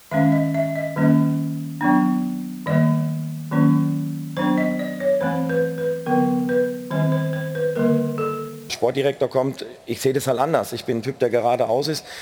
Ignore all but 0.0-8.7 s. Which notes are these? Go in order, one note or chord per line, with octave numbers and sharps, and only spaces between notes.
D#3 G#3 C#4 E5
D#5
E5
D#5
D#3 G3 A#3 C#4
F#3 B3 D4
D#3 G3 A#3 D5
D#3 F#3 A#3 C#4
F#3 B3 D4 C5
D#5
D5
C#5
E3 A3 C4 C5
B4
B4
D3 F#3 B3 A#4
B4
D#3 G3 C4 C5
C5
C5
B4
D3 G3 A#3 A#4
A4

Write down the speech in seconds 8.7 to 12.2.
Sportdirektor kommt. Ich sehe das halt anders. Ich bin ein Typ, der geradeaus ist.